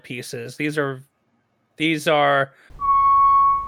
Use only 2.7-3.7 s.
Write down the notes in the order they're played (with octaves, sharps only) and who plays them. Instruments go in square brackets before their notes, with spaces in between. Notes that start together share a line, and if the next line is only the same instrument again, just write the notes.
[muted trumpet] C#6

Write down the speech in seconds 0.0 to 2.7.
pieces. These are these are